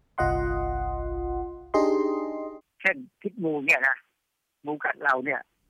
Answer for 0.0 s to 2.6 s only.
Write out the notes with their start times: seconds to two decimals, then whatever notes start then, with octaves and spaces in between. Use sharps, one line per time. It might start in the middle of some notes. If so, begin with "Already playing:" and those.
0.18 G1 C2 F4 D#5 F#5 C6
1.74 D4 D#4 G4 G#4 D#5 C6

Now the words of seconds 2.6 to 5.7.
เช่น พิษงูเนี่ยนะงูกัดเราเนี่ย